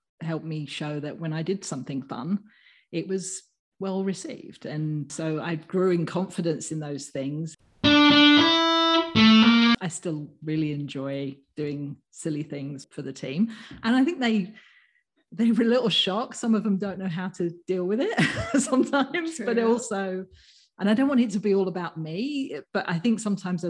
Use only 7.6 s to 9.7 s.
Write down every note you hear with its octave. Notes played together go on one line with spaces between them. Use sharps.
D4
D4
E4
A3
A#3